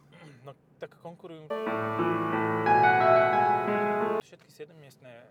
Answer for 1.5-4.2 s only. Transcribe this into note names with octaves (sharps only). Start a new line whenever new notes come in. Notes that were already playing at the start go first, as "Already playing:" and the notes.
Already playing: A3 D5
A2
E3
A2
B2 G#5
F#5
B2 E5
F#5
G#3 G#5
G#3
A3